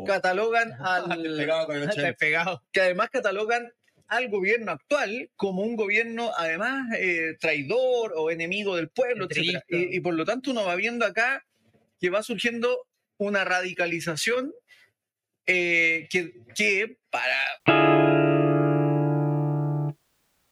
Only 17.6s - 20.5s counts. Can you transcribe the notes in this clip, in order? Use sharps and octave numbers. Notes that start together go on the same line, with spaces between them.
D3 E4 F4 G#4 D#5